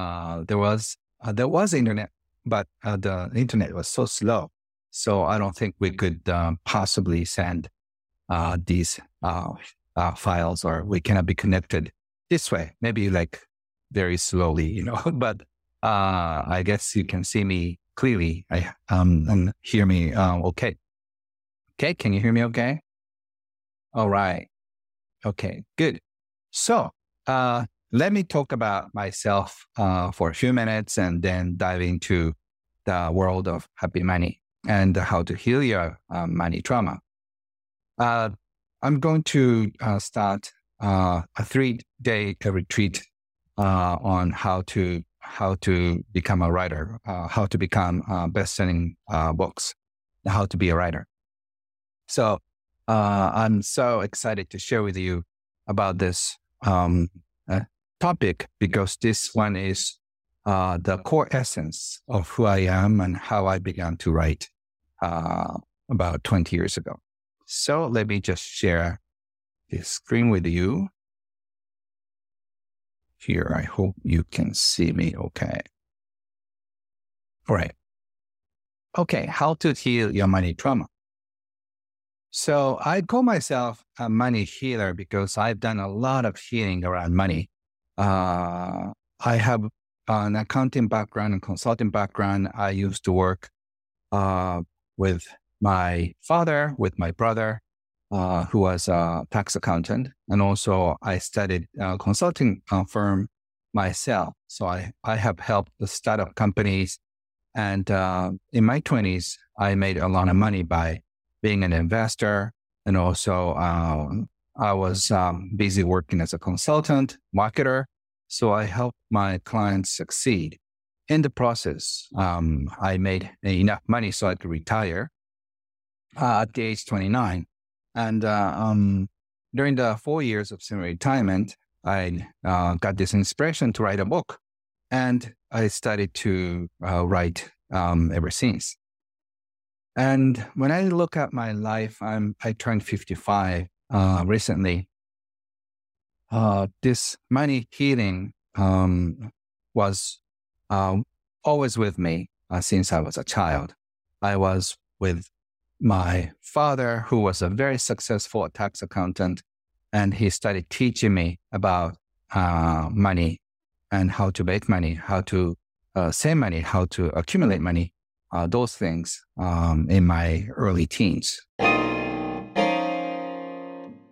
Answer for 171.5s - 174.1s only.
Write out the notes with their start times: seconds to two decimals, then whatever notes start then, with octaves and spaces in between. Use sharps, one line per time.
171.60 B1 D#3 A#3 D4 F4 D#6
172.56 F3 C#4 D#4 A#4 F5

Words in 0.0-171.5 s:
there was there was internet, but the internet was so slow so I don't think we could possibly send uh, these uh, uh, files or we cannot be connected this way. Maybe like very slowly, you know, but uh, I guess you can see me clearly I, um, and hear me um, okay. Okay. Can you hear me okay? All right. Okay. Good. So uh, let me talk about myself uh, for a few minutes and then dive into the world of happy money and how to heal your uh, money trauma. Uh, I'm going to uh, start uh, a three day retreat uh, on how to how to become a writer, uh, how to become best selling books, how to be a writer. So I'm so excited to share with you about this um, topic because this one is uh, the core essence of who I am and how I began to write uh, about 20 years ago. So let me just share this screen with you. Here, I hope you can see me okay. All right. Okay, how to heal your money trauma. So I call myself a money healer because I've done a lot of healing around money. Uh, I have an accounting background and consulting background. I used to work uh, with my father, with my brother, uh, who was a tax accountant. And also I studied a consulting uh, firm myself. So I, I have helped the startup companies. And uh, in my 20s, I made a lot of money by being an investor. And also um, I was um, busy working as a consultant, marketer. So I helped my clients succeed in the process, um, I made enough money so I could retire uh, at the age 29. And uh, um, during the four years of semi-retirement, I uh, got this inspiration to write a book. And I started to uh, write um, ever since. And when I look at my life, I'm, I turned 55 uh, recently. Uh, this money healing um, was um, always with me uh, since I was a child. I was with my father, who was a very successful tax accountant, and he started teaching me about uh, money and how to make money, how to uh, save money, how to accumulate money, uh, those things um, in my early teens.